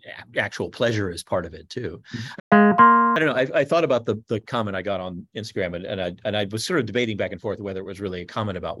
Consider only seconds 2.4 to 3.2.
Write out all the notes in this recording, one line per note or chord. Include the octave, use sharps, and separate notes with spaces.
G#3 F5
A#3 C6